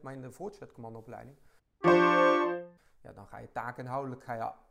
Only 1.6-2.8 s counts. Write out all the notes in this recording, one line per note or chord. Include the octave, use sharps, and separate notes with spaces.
F3 D4 G4 C5 C#6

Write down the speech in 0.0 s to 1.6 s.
Maar in de voortgezet commandoopleiding,